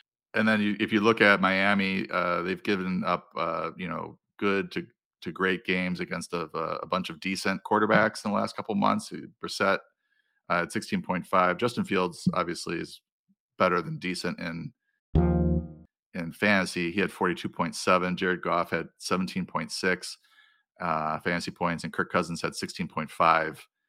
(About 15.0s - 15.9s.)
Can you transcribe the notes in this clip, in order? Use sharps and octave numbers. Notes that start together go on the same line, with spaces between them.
D#2 F3